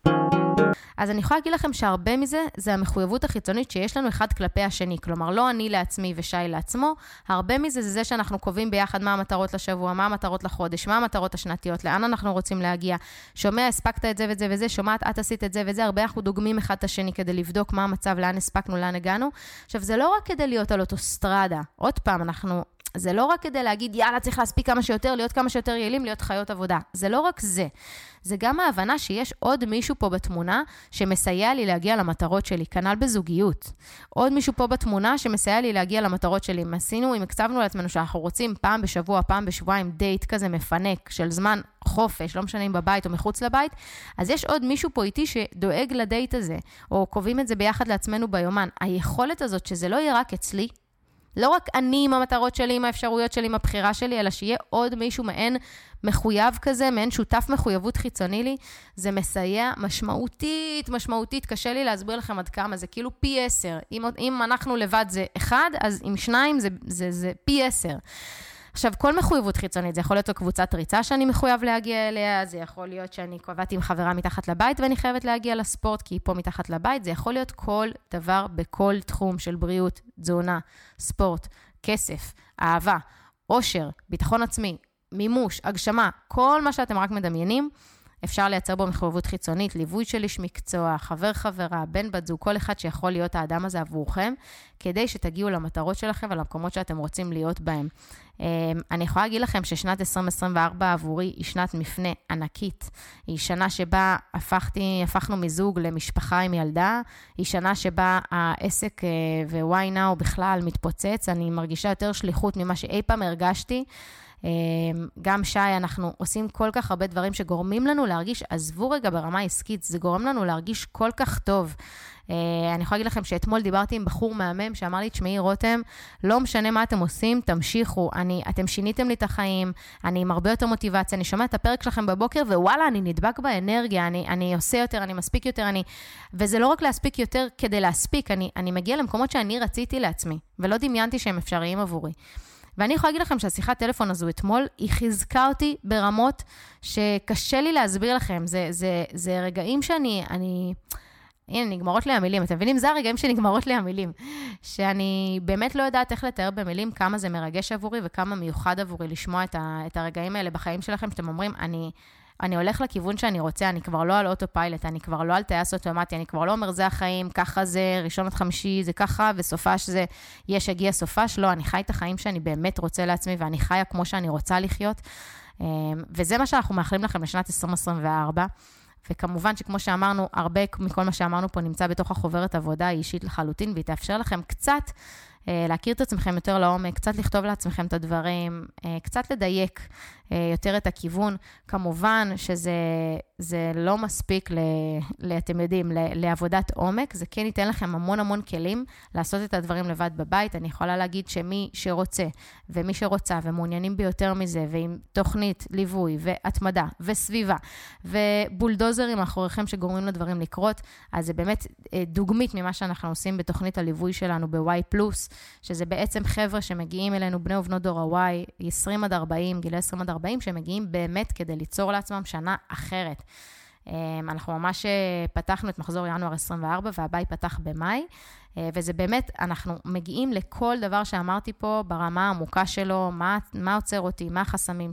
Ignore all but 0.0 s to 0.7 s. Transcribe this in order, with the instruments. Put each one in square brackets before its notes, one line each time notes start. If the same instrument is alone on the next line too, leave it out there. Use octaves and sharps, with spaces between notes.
[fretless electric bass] D#3 F3 [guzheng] C#4
[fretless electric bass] E3 F#3 [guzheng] C#4
[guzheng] D#3 [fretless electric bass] F#3 G#3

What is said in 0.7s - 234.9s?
אז אני יכולה להגיד לכם שהרבה מזה, זה המחויבות החיצונית שיש לנו אחד כלפי השני. כלומר, לא אני לעצמי ושי לעצמו, הרבה מזה זה זה שאנחנו קובעים ביחד מה המטרות לשבוע, מה המטרות לחודש, מה המטרות השנתיות, לאן אנחנו רוצים להגיע. שומע, הספקת את זה ואת זה וזה, שומעת, את עשית את זה וזה, הרבה אנחנו דוגמים אחד את השני כדי לבדוק מה המצב, לאן הספקנו, לאן הגענו. עכשיו, זה לא רק כדי להיות על אוטוסטרדה. עוד פעם, אנחנו זה לא רק כדי להגיד, יאללה, צריך להספיק כמה שיותר, להיות כמה שיותר יעילים, להיות חיות עבודה. זה לא רק זה. זה גם ההבנה שיש עוד מישהו פה בתמונה שמסייע לי להגיע למטרות שלי, כנ"ל בזוגיות. עוד מישהו פה בתמונה שמסייע לי להגיע למטרות שלי. אם עשינו, אם הקצבנו לעצמנו שאנחנו רוצים פעם בשבוע, פעם בשבועיים דייט כזה מפנק של זמן חופש, לא משנה אם בבית או מחוץ לבית, אז יש עוד מישהו פה איתי שדואג לדייט הזה, או קובעים את זה ביחד לעצמנו ביומן. היכולת הזאת שזה לא יהיה רק אצלי, לא רק אני עם המטרות שלי, עם האפשרויות שלי, עם הבחירה שלי, אלא שיהיה עוד מישהו מעין מחויב כזה, מעין שותף מחויבות חיצוני לי, זה מסייע משמעותית, משמעותית, קשה לי להסביר לכם עד כמה, זה כאילו פי עשר. אם, אם אנחנו לבד זה אחד, אז עם שניים זה, זה, זה פי עשר. עכשיו, כל מחויבות חיצונית, זה יכול להיות קבוצת ריצה שאני מחויב להגיע אליה, זה יכול להיות שאני קובעתי עם חברה מתחת לבית ואני חייבת להגיע לספורט, כי היא פה מתחת לבית, זה יכול להיות כל דבר בכל תחום של בריאות, תזונה, ספורט, כסף, אהבה, עושר, ביטחון עצמי, מימוש, הגשמה, כל מה שאתם רק מדמיינים. אפשר לייצר בו מחויבות חיצונית, ליווי של איש מקצוע, חבר חברה, בן בת זוג, כל אחד שיכול להיות האדם הזה עבורכם, כדי שתגיעו למטרות שלכם ולמקומות שאתם רוצים להיות בהם. אמ, אני יכולה להגיד לכם ששנת 2024 עבורי היא שנת מפנה ענקית. היא שנה שבה הפכתי, הפכנו מזוג למשפחה עם ילדה, היא שנה שבה העסק ו-why now בכלל מתפוצץ, אני מרגישה יותר שליחות ממה שאי פעם הרגשתי. אמ, גם שי, אנחנו עושים כל כך הרבה דברים שגורמים לנו להרגיש, עזבו רגע ברמה עסקית, זה גורם לנו להרגיש כל כך טוב. אה, אני יכולה להגיד לכם שאתמול דיברתי עם בחור מהמם שאמר לי, תשמעי, רותם, לא משנה מה אתם עושים, תמשיכו. אני, אתם שיניתם לי את החיים, אני עם הרבה יותר מוטיבציה, אני שומעת את הפרק שלכם בבוקר, ווואלה, אני נדבק באנרגיה, אני, אני עושה יותר, אני מספיק יותר, אני... וזה לא רק להספיק יותר כדי להספיק, אני, אני מגיע למקומות שאני רציתי לעצמי, ולא דמיינתי שהם אפשריים עבורי. ואני יכולה להגיד לכם שהשיחת טלפון הזו אתמול, היא חיזקה אותי ברמות שקשה לי להסביר לכם. זה, זה, זה רגעים שאני, אני, הנה, נגמרות לי המילים, אתם מבינים? זה הרגעים שנגמרות לי המילים. שאני באמת לא יודעת איך לתאר במילים כמה זה מרגש עבורי וכמה מיוחד עבורי לשמוע את, ה, את הרגעים האלה בחיים שלכם, שאתם אומרים, אני, אני הולך לכיוון שאני רוצה, אני כבר לא על אוטו פיילוט, אני כבר לא על טייס אוטומטי, אני כבר לא אומר, זה החיים, ככה זה, ראשון עד חמישי זה ככה, וסופש זה, יש, הגיע סופש. לא, אני חי את החיים שאני באמת רוצה לעצמי, ואני חיה כמו שאני רוצה לחיות. אמ, וזה מה שאנחנו מאחלים לכם לשנת 2024. וכמובן שכמו שאמרנו, הרבה מכל מה שאמרנו פה נמצא בתוך החוברת עבודה האישית לחלוטין, והיא תאפשר לכם קצת להכיר את עצמכם יותר לעומק, קצת לכתוב לעצמכם את הדברים, אה, קצת לדייק אה, יותר את הכיוון. כמובן שזה לא מספיק, ל, ל, אתם יודעים, ל, לעבודת עומק, זה כן ייתן לכם המון המון כלים לעשות את הדברים לבד בבית. אני יכולה להגיד שמי שרוצה ומי שרוצה ומעוניינים ביותר מזה, ועם תוכנית ליווי והתמדה וסביבה ובולדוזרים מאחוריכם שגורמים לדברים לקרות, אז זה באמת דוגמית ממה שאנחנו עושים בתוכנית הליווי שלנו ב-Y+, שזה בעצם חבר'ה שמגיעים אלינו, בני ובנות דור ה-Y, 20 עד 40, גילי 20 עד 40, שמגיעים באמת כדי ליצור לעצמם שנה אחרת. אמ, אנחנו ממש אה, פתחנו את מחזור ינואר 24 והבא ייפתח במאי, אה, וזה באמת, אנחנו מגיעים לכל דבר שאמרתי פה ברמה העמוקה שלו, מה, מה עוצר אותי, מה החסמים